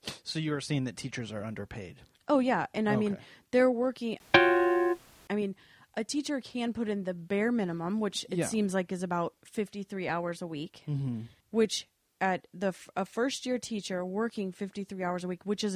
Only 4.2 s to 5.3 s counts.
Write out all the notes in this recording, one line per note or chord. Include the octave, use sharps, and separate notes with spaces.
F4 F#4 C#5 G5